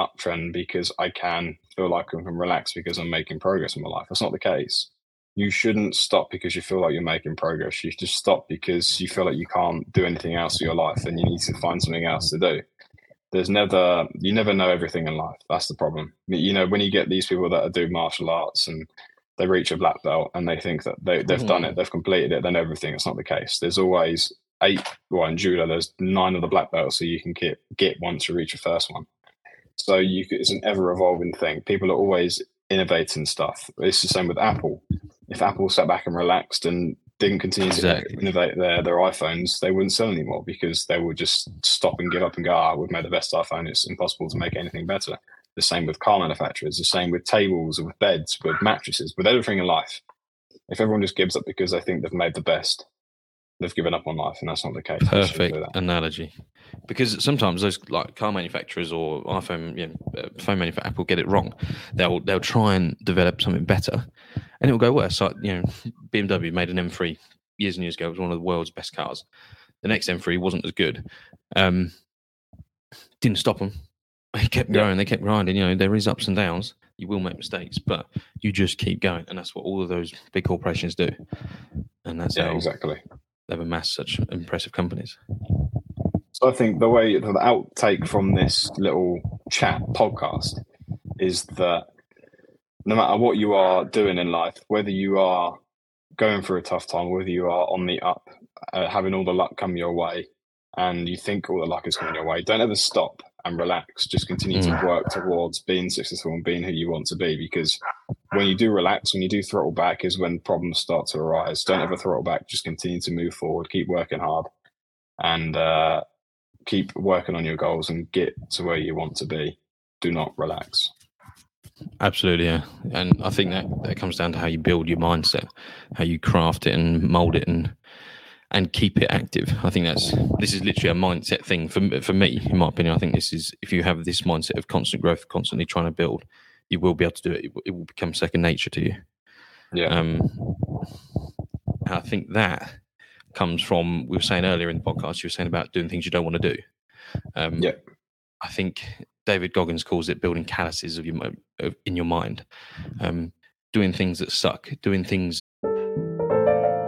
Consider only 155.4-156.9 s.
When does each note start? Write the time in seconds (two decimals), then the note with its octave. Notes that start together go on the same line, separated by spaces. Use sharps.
155.63 G3 A4
155.96 E3
156.19 A#4
156.30 A2 A4 C5
156.46 D5 F5
156.63 D5 F5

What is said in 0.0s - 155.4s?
uptrend because I can feel like I can relax because I'm making progress in my life. That's not the case. You shouldn't stop because you feel like you're making progress. You just stop because you feel like you can't do anything else with your life and you need to find something else to do. There's never you never know everything in life. That's the problem. You know, when you get these people that do martial arts and they reach a black belt and they think that they, they've done it, they've completed it, then everything. It's not the case. There's always eight well in judo there's nine of the black belts so you can get get once you reach your first one. So you it's an ever evolving thing. People are always innovating stuff. It's the same with apple. If apple sat back and relaxed and didn't continue Exactly. to innovate their their iphones they wouldn't sell anymore because they would just stop and give up and go ah we've made the best iphone. It's impossible to make anything better. The same with car manufacturers. The same with tables with beds with mattresses with everything in life. If everyone just gives up because they think they've made the best they've given up on life, and that's not the case. Perfect analogy. Because sometimes those like car manufacturers or iPhone, you know, uh, phone manufacturer, Apple get it wrong. They'll they'll try and develop something better, and it will go worse. Like you know, BMW made an M3 years and years ago. It was one of the world's best cars. The next M3 wasn't as good. Um, didn't stop them. They kept Yeah. going. They kept grinding. You know, there is ups and downs. You will make mistakes, but you just keep going, and that's what all of those big corporations do. And that's Yeah, exactly. They've amassed such impressive companies. So I think the way the outtake from this little chat podcast is that no matter what you are doing in life, whether you are going through a tough time, whether you are on the up, uh, having all the luck come your way, and you think all the luck is coming your way, don't ever stop and relax. Just continue to work towards being successful and being who you want to be. Because when you do relax, when you do throttle back, is when problems start to arise. Don't ever throttle back. Just continue to move forward. Keep working hard, and uh, keep working on your goals and get to where you want to be. Do not relax. Absolutely, yeah. And I think that that comes down to how you build your mindset, how you craft it and mold it and and keep it active. I think that's this is literally a mindset thing for for me, in my opinion. I think this is if you have this mindset of constant growth, constantly trying to build, you will be able to do it. It, will- it will become second nature to you. Yeah, Um, I think that comes from we were saying earlier in the podcast. You were saying about doing things you don't want to do. Um, Yeah. I think David Goggins calls it building calluses of your of, in your mind, um, doing things that suck, doing things